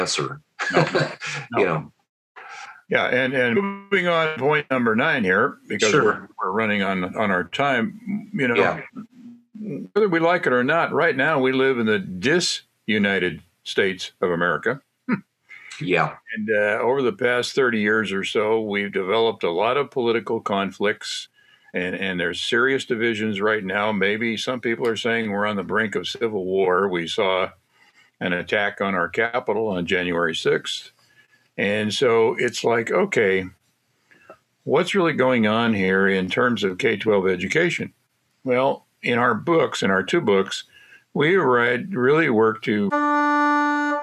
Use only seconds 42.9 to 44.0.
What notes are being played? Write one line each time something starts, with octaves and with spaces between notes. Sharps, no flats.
D4